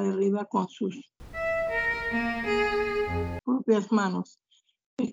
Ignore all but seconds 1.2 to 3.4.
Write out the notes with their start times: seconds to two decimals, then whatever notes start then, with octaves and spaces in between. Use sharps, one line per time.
1.34 E5
1.71 A#4
2.12 A#3
2.48 G#4
3.07 F2